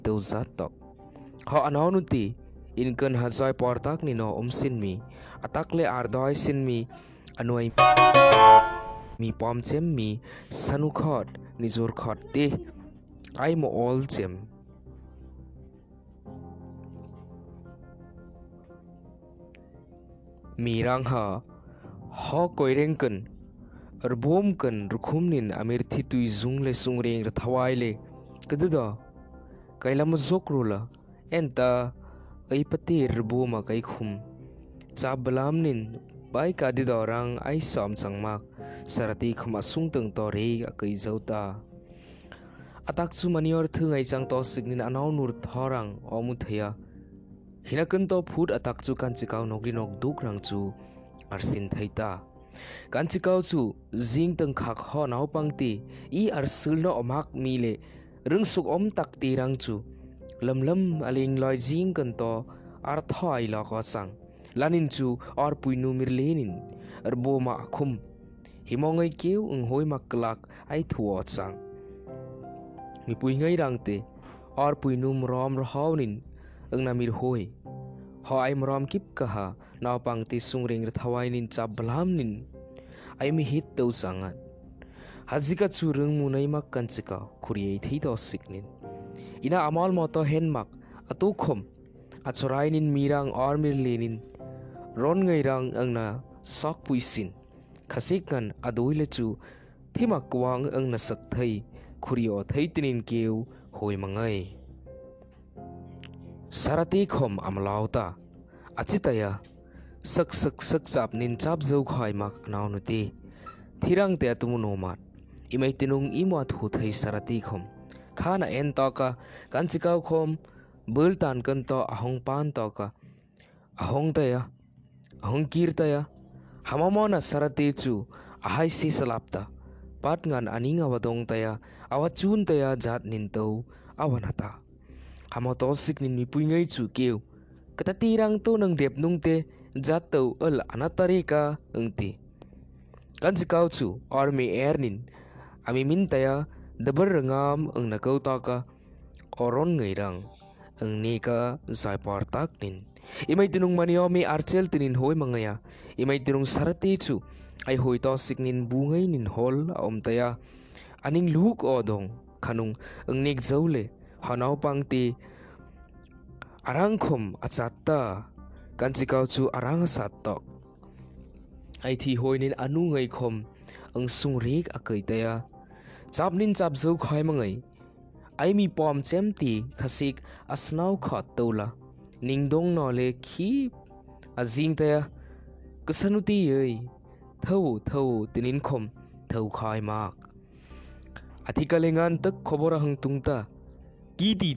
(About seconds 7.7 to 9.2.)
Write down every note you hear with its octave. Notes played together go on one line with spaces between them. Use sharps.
D#4 F#4
D#4 F#4
C#4 F4
A2 A3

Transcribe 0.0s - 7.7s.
to zat to ho anau nu ti in kan ha zoi portak ni no um sin mi atak le ardoi sin mi anuai